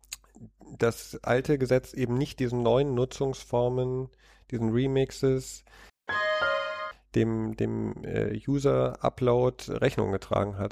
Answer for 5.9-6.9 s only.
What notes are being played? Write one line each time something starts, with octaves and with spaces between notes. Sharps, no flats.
D#5 C6 G#6
C#5 F6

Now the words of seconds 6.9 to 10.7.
dem, dem äh, User-Upload Rechnung getragen hat.